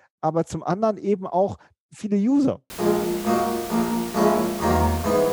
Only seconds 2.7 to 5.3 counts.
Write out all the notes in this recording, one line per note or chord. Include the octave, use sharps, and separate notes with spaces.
A#1 A#2 G#3
A#2 A#3 D#4 F#4
A#1 A#2 A#3
A#1 A#2 G#3 C#4 E4
E2 D#3 F#3 A#3
G#2 E3 B3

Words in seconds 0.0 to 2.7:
aber zum anderen eben auch viele User.